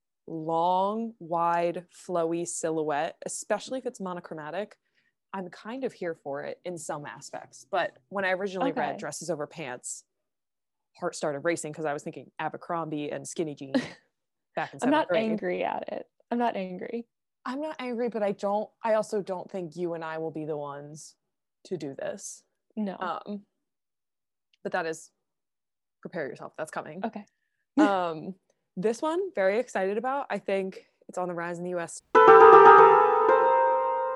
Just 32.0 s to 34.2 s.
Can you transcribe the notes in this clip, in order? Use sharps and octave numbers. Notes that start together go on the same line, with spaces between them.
A4 B4
G4 A4
G#4 A#4
G4 A4
G#4 A#4
A4 B4
A#4 C5